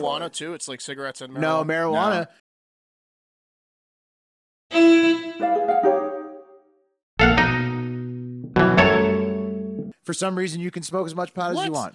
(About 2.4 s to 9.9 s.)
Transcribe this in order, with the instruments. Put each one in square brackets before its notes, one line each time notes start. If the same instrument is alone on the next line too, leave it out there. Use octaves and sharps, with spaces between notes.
[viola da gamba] E4
[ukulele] E4 B4 D5 F5
G#4
F5 F#5
D#4 G4 C#5
[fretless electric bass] A#1 A#3 [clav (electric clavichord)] A4 F5 F#5
[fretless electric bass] B2 [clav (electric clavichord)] D#4 D#5
[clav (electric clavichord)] B2 E3 [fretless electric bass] F#3
[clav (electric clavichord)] F#2 A4 C#5 [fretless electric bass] G3 A3